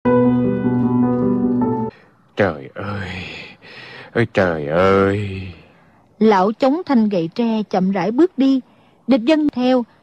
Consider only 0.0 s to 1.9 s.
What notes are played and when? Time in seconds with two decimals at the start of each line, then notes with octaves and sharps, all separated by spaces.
0.05 B2 B4
0.25 B3
0.44 G3
0.64 B2
0.83 B2
1.03 B3
1.22 G3
1.42 B2
1.61 A2 A4